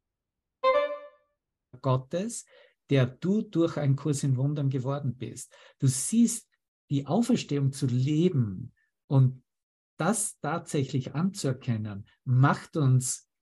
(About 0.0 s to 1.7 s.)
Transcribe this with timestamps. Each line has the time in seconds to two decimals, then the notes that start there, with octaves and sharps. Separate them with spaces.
0.64 C5
0.74 D5